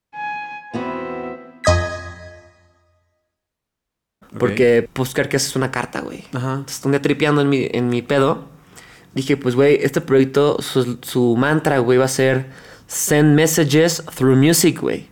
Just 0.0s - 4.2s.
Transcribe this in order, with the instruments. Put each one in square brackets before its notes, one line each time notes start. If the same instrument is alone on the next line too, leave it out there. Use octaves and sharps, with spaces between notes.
[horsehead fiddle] G#5
[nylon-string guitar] E2 B3 F#4 [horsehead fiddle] C4 E5
[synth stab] F2 D#5 D#6 G#6 B6